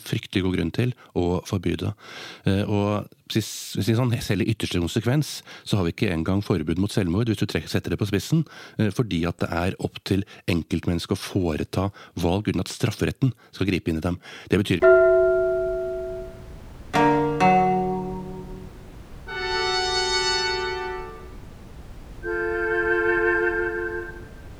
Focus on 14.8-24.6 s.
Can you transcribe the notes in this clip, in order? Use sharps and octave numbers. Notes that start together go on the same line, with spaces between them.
F#4 E5 F6
D3 A#3
F#3
F#4 G4 A4 F#5
F4 A4 G6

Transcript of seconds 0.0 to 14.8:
fryktelig god grunn til å forby det. Eh, og sånn, selv i ytterste konsekvens så har vi ikke engang forbud mot selvmord, hvis du setter det på spissen, eh, fordi at det er opp til enkeltmennesket å foreta valg uten at strafferetten skal gripe inn i dem. Det betyr